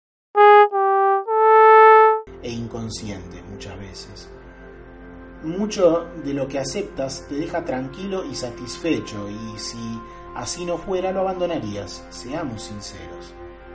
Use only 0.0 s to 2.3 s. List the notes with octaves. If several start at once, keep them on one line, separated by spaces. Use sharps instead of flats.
G#4
G4
A4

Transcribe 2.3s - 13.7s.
e inconscientes muchas veces. Mucho de lo que aceptas te deja tranquilo y satisfecho y si así no fuera lo abandonarías, seamos sinceros.